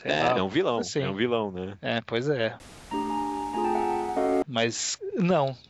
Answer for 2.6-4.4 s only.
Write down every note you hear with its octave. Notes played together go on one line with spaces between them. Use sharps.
A3 D4 G4 A#5
G#5 A#5
A3 C4 F4 G#4 G#5 A#5
G5 A5
E5 F#5
F#5
C#4 F#4 A4 D#5 F5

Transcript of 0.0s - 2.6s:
Sei É, lá, é um vilão, assim. é um vilão, né? É, pois é.